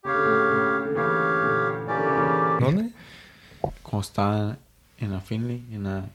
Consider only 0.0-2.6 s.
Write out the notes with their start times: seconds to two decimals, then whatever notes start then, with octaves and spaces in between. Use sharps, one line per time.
0.04 C#3 G4 C#5 F5
0.14 D3
0.23 A2 C#3
0.50 A2 C#3
0.85 D3
0.95 C#3 E3 G4 C#5 F5
1.41 A#2 D3
1.87 E3 A#3 C#4 G4 D5
1.97 D3
2.06 C#3 E3
2.17 C#3 E3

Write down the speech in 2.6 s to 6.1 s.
dónde? Como estaba en la Finley, en la